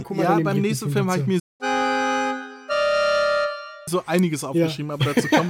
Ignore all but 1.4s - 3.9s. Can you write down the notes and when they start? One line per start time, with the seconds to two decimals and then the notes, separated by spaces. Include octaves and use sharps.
1.62 C4 G#4 G5 D#6 F#6
2.70 D5 D#5 F6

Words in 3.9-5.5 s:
so einiges aufgeschrieben, aber dazu kommen